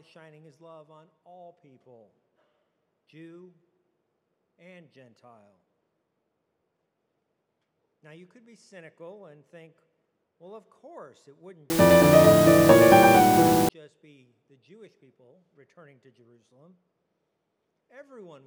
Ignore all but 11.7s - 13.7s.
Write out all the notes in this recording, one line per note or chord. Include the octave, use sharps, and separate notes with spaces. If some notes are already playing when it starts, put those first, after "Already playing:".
Already playing: E3
F2 D5
D5
D3 D5
D#5
A2 D#5
E3 D5
A#2 C#5
D5
G3 G5
G5
G#2 F#5
E3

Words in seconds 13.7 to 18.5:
just be the Jewish people returning to Jerusalem. Everyone